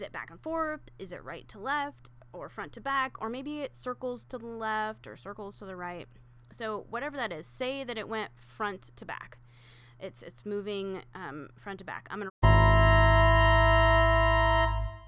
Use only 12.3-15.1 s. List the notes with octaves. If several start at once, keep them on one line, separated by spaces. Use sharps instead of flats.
G#1 E4 A#5 C6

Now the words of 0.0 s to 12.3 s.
it back and forth? Is it right to left or front to back? Or maybe it circles to the left or circles to the right so whatever that is, say that it went front to back. It's it's moving um, front to back. I'm gonna